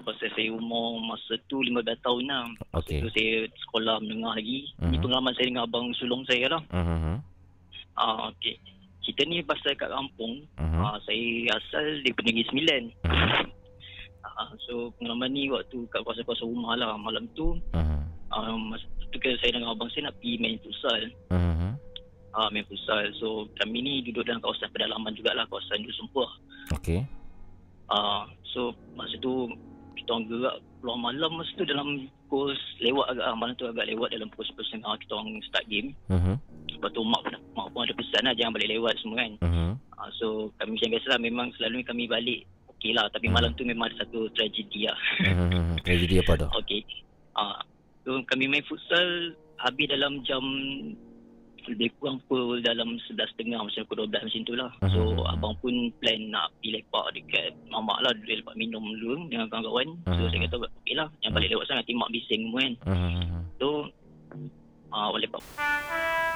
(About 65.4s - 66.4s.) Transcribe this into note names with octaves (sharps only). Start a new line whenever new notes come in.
D4
E4